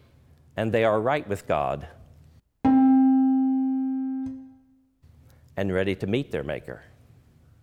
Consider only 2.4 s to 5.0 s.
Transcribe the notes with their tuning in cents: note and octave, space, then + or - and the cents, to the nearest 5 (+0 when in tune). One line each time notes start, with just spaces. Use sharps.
C4 +15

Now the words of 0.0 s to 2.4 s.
and they are right with God